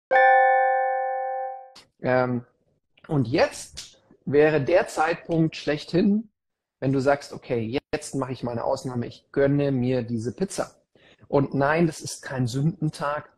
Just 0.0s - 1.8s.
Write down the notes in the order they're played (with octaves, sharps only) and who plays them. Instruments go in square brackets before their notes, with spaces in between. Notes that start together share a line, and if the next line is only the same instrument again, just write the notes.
[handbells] C5 F#5 G5 A6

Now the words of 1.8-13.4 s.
Ähm, und jetzt wäre der Zeitpunkt schlechthin, wenn du sagst, okay, jetzt mache ich meine Ausnahme, ich gönne mir diese Pizza. Und nein, das ist kein Sündentag.